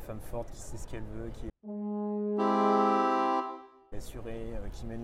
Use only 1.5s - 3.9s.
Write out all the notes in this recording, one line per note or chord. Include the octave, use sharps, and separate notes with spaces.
G#3
C4 E4 G4